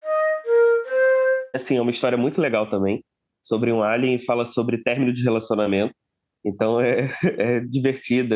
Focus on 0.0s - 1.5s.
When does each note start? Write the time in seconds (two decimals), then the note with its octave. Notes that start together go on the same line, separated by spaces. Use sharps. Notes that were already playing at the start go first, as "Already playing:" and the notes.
0.04 D#5
0.45 A#4
0.85 C5